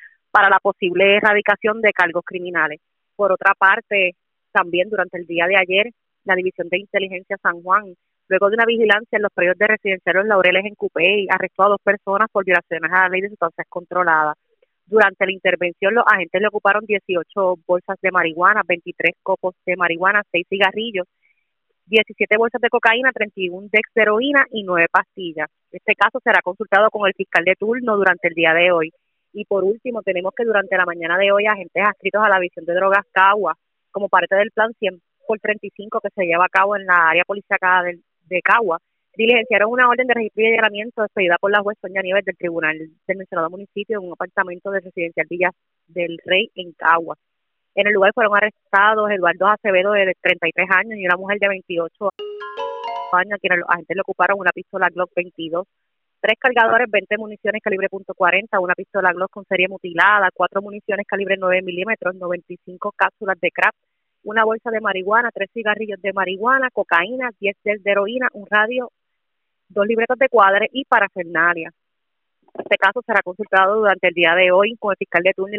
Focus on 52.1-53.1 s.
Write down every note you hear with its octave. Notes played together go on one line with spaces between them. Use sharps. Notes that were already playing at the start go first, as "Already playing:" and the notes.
G#4
C6 F6 G#6
A#4 C#5 A5 B5
F5 A#5
B5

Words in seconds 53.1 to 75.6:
años, a quienes los agentes le ocuparon una pistola Glock 22, tres cargadores, 20 municiones calibre .40, una pistola Glock con serie mutilada, cuatro municiones calibre 9 milímetros, 95 cápsulas de crack, una bolsa de marihuana, tres cigarrillos de marihuana, cocaína, 10 de heroína, un radio, dos libretos de cuadre y parafernalia. Este caso será consultado durante el día de hoy con el fiscal de turno y